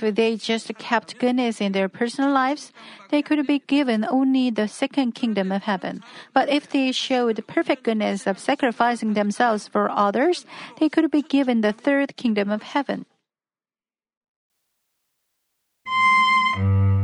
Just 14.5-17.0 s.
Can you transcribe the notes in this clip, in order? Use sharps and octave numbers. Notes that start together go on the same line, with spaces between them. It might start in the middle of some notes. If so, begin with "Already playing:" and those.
C6
G2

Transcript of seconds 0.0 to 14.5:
they just kept goodness in their personal lives, they could be given only the second kingdom of heaven. But if they showed perfect goodness of sacrificing themselves for others, they could be given the third kingdom of heaven.